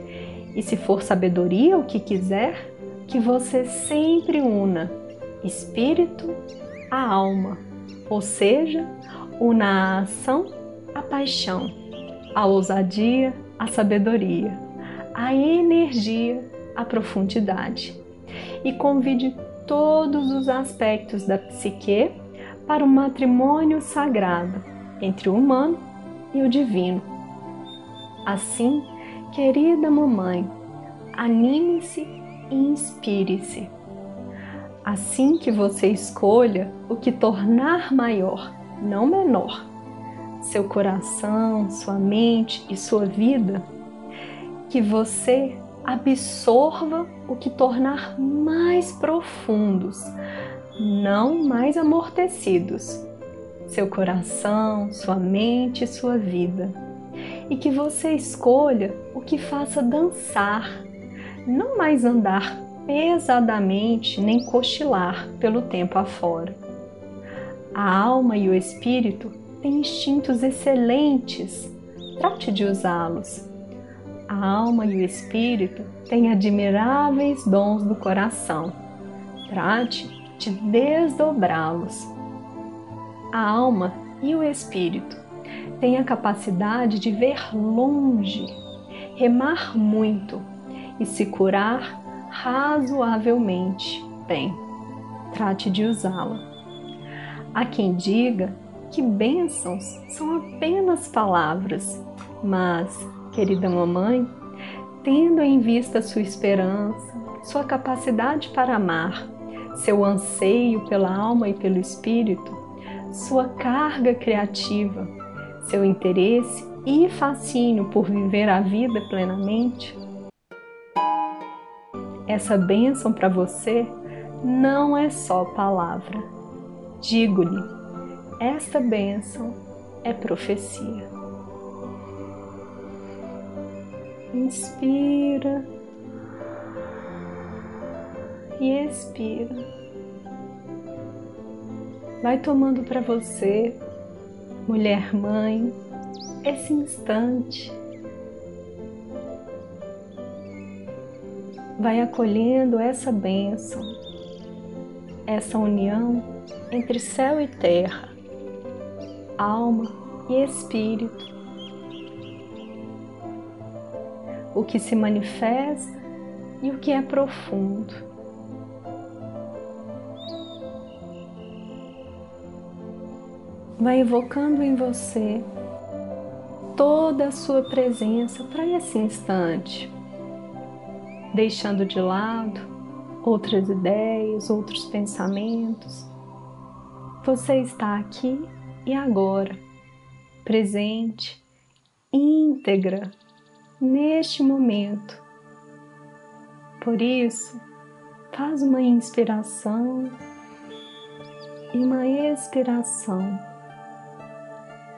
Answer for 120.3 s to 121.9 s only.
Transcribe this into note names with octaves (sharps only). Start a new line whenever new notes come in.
A#4
D#4 G#5 B5
A#4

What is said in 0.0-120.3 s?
E se for sabedoria o que quiser, que você sempre una espírito à alma, ou seja, una a ação à paixão, a ousadia à sabedoria, a energia à profundidade. E convide todos os aspectos da psique para o matrimônio sagrado entre o humano e o divino. Assim, querida mamãe, anime-se e inspire-se. Assim que você escolha o que tornar maior, não menor, seu coração, sua mente e sua vida, que você absorva o que tornar mais profundos, não mais amortecidos, seu coração, sua mente e sua vida. E que você escolha o que faça dançar, não mais andar pesadamente nem cochilar pelo tempo afora. A alma e o espírito têm instintos excelentes, trate de usá-los. A alma e o espírito têm admiráveis dons do coração, trate de desdobrá-los. A alma e o espírito têm a capacidade de ver longe, remar muito e se curar razoavelmente bem. Trate de usá-la. Há quem diga que bênçãos são apenas palavras, mas, querida mamãe, tendo em vista sua esperança, sua capacidade para amar, seu anseio pela alma e pelo espírito, sua carga criativa, seu interesse e fascínio por viver a vida plenamente,